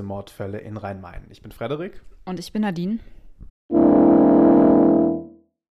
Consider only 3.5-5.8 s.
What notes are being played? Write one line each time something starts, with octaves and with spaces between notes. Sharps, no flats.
E2 G#3 A#3 C4 D4 E4